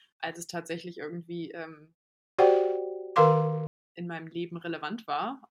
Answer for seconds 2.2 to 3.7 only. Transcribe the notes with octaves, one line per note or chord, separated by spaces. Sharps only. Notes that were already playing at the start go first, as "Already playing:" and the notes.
F#4 G4 C5 D5 F#5 G5
D#3 A#4 B4 F5 C6 D6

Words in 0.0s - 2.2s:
als es tatsächlich irgendwie ähm,